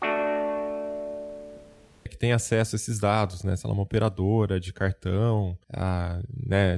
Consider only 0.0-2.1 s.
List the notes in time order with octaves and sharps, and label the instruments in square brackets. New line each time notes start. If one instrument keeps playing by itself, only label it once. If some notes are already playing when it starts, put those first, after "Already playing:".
[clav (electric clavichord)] A3 D4 F#4